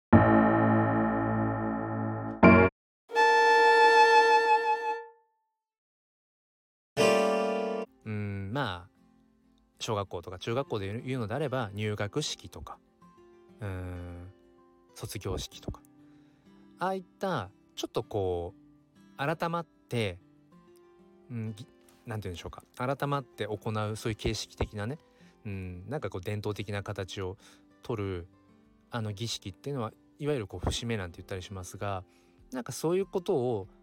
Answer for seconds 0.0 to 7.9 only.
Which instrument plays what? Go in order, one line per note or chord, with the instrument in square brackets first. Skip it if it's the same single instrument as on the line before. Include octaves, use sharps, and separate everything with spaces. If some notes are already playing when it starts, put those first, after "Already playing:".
[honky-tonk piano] A1
A#1 F#2 E4 C6 F6 D7
[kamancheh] A#4 A5
[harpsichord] G3 A3 A#3 C#4 F4 G4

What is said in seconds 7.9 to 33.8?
うんまあ小学校とか中学校で言うのであれば入学式とかうん卒業式とか。ああいったちょっとこう改まってうん何て言うんでしょうか。改まって行うそういう形式的なねうんなんかこう伝統的な形を取るあの儀式っていうのはいわゆるこう節目なんて言ったりしますがなんかそういうことを